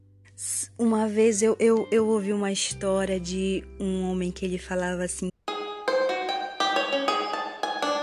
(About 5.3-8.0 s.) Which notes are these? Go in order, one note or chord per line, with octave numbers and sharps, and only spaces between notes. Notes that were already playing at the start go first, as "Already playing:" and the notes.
G#4
C5
F#4
G5
G4
C#5
C#4
G#4
A5
G#5
D4